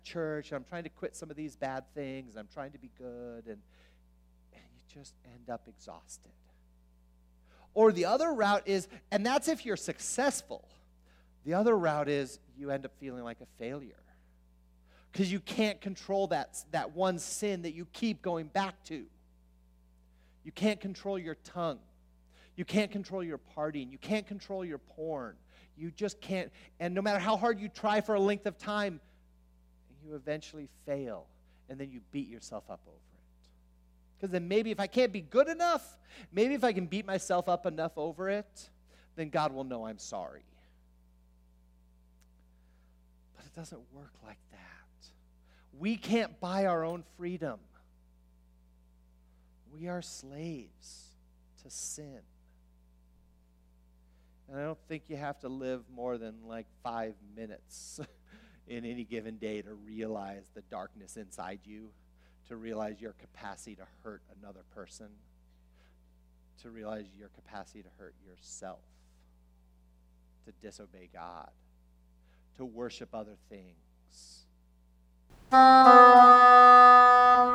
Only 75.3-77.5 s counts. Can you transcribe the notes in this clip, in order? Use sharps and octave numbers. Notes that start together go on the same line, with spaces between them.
C4
B3
B3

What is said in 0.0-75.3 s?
church and I'm trying to quit some of these bad things and I'm trying to be good and, and you just end up exhausted. Or the other route is, and that's if you're successful. The other route is you end up feeling like a failure because you can't control that, that one sin that you keep going back to. You can't control your tongue. You can't control your partying. You can't control your porn. You just can't. And no matter how hard you try for a length of time, you eventually fail. And then you beat yourself up over it. Because then maybe if I can't be good enough, maybe if I can beat myself up enough over it, then God will know I'm sorry. But it doesn't work like that. We can't buy our own freedom. We are slaves to sin. And I don't think you have to live more than like five minutes in any given day to realize the darkness inside you, to realize your capacity to hurt another person, to realize your capacity to hurt yourself, to disobey God, to worship other things.